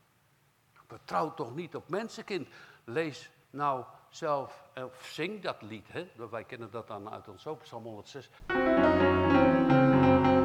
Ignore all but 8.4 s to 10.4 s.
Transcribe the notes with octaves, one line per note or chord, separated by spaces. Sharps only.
F#4
C4
E4
F#2 C#4
D#4
F#2 C#4
E3
C#4
C4
E3
C#3 C4
F#2
C4
F#2
C4